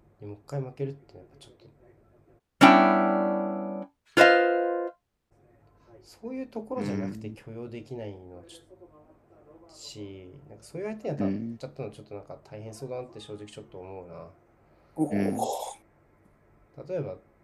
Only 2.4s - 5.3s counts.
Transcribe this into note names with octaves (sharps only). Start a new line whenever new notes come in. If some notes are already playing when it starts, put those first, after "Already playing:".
G3 B3 C#4 D4 E4 G5
F4 B4 C5 D#5 F5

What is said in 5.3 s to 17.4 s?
そういうところじゃなくて許容できないのはちょっとしなんかそういう相手に当たっちゃったのはちょっとなんか大変そうだなって正直ちょっと思うな。例えば